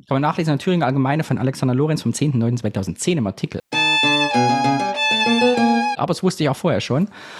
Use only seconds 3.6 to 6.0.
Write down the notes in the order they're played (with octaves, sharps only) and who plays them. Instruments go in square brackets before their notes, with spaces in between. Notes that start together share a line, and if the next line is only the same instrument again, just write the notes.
[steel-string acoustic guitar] D#3 [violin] A5
[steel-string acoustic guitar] D3
[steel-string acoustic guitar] B2 [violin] G#5
[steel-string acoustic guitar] C#3
C#3
G3
[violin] A5
[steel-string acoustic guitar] A3
A#3
B3
[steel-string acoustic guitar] A#3 [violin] G#5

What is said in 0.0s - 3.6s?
Kann man nachlesen in der Thüringer Allgemeine von Alexander Lorenz vom 10.09.2010 im Artikel.